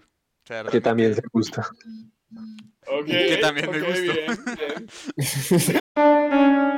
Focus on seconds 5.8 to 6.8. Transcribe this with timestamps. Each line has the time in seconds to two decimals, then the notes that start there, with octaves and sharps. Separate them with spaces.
5.97 D4
6.31 C#4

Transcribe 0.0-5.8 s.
O sea, Que también se gusta. Ok. Que también me ok, gustó. bien, bien.